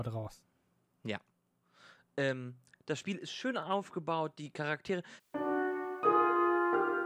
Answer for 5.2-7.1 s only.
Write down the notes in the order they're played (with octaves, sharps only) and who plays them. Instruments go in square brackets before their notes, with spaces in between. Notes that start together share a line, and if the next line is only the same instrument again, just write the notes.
[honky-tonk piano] D4 [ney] F#4
[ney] F4 [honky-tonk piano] G#4 D#6
[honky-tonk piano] G4 F6